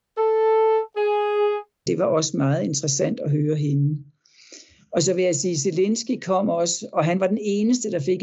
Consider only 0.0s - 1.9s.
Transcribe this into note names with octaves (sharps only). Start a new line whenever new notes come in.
A4
G#4